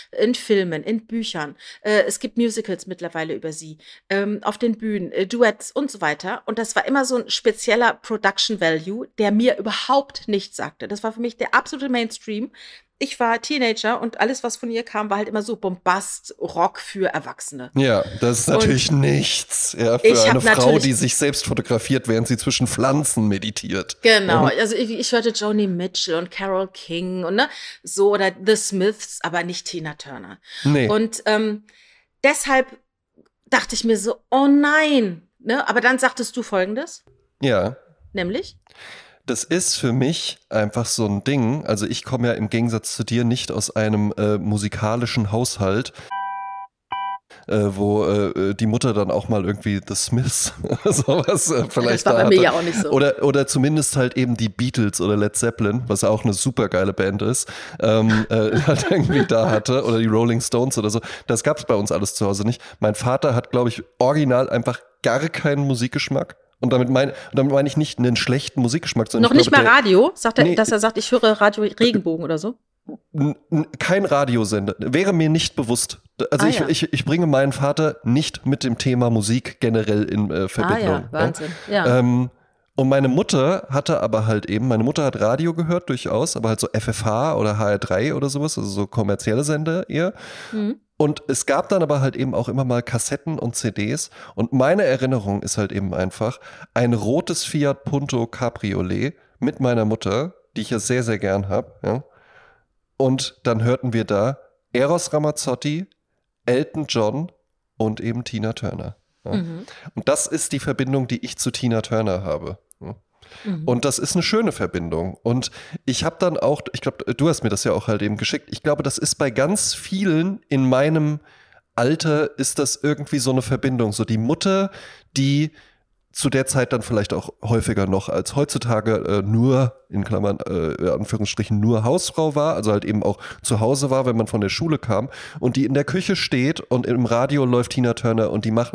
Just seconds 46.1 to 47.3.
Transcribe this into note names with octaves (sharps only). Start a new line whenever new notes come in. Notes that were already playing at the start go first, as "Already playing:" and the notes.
Already playing: G5 B5
G5 B5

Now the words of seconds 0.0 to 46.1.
In Filmen, in Büchern. Äh, es gibt Musicals mittlerweile über sie, ähm, auf den Bühnen, äh, Duets und so weiter. Und das war immer so ein spezieller Production Value, der mir überhaupt nichts sagte. Das war für mich der absolute Mainstream. Ich war Teenager und alles, was von ihr kam, war halt immer so Bombast, Rock für Erwachsene. Ja, das ist natürlich nichts ja, für eine Frau, die sich selbst fotografiert, während sie zwischen Pflanzen meditiert. Genau, Mhm. also ich, ich hörte Joni Mitchell und Carol King und ne, so oder The Smiths, aber nicht Tina Turner. Nee. Und ähm, deshalb dachte ich mir so, oh nein, ne? Aber dann sagtest du Folgendes, ja. nämlich, Das ist für mich einfach so ein Ding. Also ich komme ja im Gegensatz zu dir nicht aus einem äh, musikalischen Haushalt,